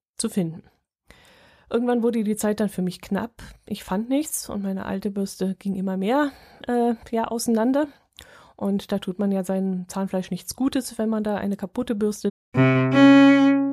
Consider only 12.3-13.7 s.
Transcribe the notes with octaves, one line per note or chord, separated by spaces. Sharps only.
C3
C#4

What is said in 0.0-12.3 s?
zu finden. Irgendwann wurde die Zeit dann für mich knapp. Ich fand nichts und meine alte Bürste ging immer mehr äh, ja, auseinander. Und da tut man ja seinem Zahnfleisch nichts Gutes, wenn man da eine kaputte Bürste